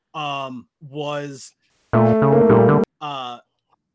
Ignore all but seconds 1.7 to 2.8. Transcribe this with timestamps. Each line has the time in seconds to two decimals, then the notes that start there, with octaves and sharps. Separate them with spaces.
1.93 A#2 A3
2.22 C#3
2.33 A#3
2.41 A3
2.49 A#2 G3
2.69 D3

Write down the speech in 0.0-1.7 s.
um was